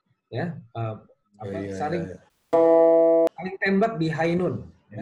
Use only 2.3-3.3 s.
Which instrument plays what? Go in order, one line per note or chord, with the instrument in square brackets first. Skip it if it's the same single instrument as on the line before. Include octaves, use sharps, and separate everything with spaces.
[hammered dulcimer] E3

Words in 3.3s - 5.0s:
saling tembak di high noon. Ya.